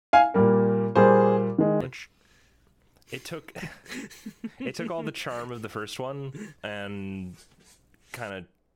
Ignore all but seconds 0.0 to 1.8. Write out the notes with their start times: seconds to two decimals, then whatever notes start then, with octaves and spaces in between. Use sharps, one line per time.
0.13 F5 G#5
0.34 A#2 G3 A#3
0.96 A#2 G3 A#3 G#4 C5
1.58 D#3 G#3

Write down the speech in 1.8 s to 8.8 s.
the. Tr- it took it took all the charm of the first one and kind of